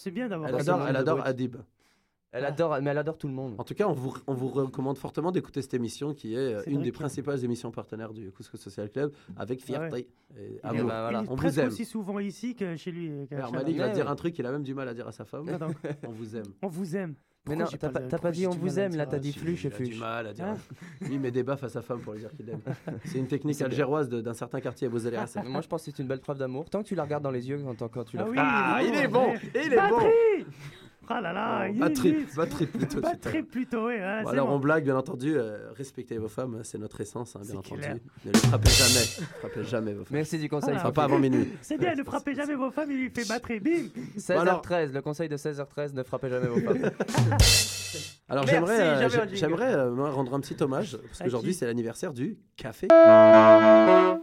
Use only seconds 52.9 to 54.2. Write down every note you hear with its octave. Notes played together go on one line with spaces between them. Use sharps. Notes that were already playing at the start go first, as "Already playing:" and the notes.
Already playing: E4
A2
A2
A2
F#3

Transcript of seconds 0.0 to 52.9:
C'est bien d'avoir. Elle Ouais, adore, elle le adore. Adib. Elle adore, mais elle adore tout le monde. En tout cas, on vous, on vous recommande fortement d'écouter cette émission qui est une des principales émissions partenaires du Couscous Social Club avec fierté et amour. bah, voilà. il est On vous aime. aussi souvent ici que chez lui. Alors. Malik va Ouais, dire ouais. un truc qu'il a même du mal à dire à sa femme. Attends, On vous aime. on vous aime. Mais non, t'as pas, dit on vous aime, là t'as ça dit fluche et Il a du mal à dire. Hein Lui, il met des baffes à sa femme pour lui dire qu'il l'aime. C'est une technique algéroise d'un certain quartier à Beauzélé. Moi je pense que c'est une belle preuve d'amour. Tant que tu la regardes dans les yeux quand, quand tu la Ah oui, Ah, il est bon Il est bon Ah là là, trip, bad trip plutôt. Très plutôt, ouais. ouais, Bon, c'est alors bon. on blague bien entendu, euh, respectez vos femmes, c'est notre essence hein, bien entendu. clair. Ne les frappez jamais, frappez jamais vos femmes. Merci du conseil. Ah, Enfin pas avant minuit. C'est bien, ne frappez jamais vos femmes, il lui fait batterie, bim 16h13, le conseil de 16h13, ne frappez jamais vos femmes. Alors j'aimerais euh, j'aimerais euh, rendre un petit hommage parce qu'aujourd'hui c'est l'anniversaire du Café